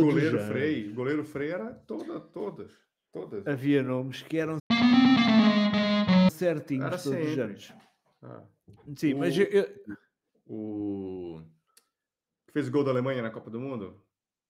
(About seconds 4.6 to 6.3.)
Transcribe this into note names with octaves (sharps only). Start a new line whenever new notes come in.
A#3
B3
C4
C4
A#3
A3
G#3
G#3
F#3